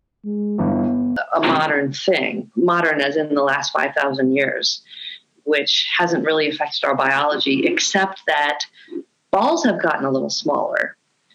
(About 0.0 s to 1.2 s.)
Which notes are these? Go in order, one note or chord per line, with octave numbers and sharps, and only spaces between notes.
G#3
G1 G2 E3 B3